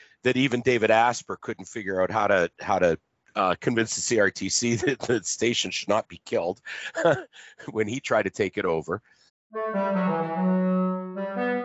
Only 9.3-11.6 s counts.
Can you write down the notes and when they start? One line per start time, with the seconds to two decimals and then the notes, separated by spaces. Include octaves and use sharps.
9.54 A3
9.74 G3
9.94 F#3
10.07 E3
10.21 E3
10.35 F#3
11.16 G3
11.36 B3